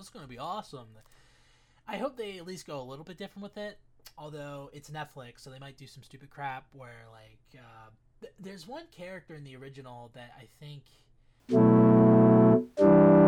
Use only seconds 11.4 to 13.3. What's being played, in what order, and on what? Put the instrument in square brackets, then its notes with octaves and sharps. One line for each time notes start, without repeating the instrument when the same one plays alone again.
[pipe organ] B2 F#3 A3 E4
E3 G3 D4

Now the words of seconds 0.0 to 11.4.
it's gonna be awesome." I hope they at least go a little bit different with it. Although it's Netflix, so they might do some stupid crap where like uh, th- there's one character in the original that I think